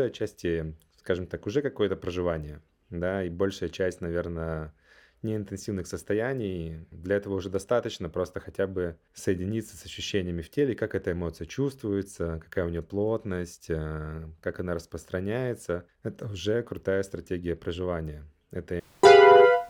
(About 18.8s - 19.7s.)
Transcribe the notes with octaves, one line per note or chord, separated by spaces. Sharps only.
G4 G#4 B4 F5 B5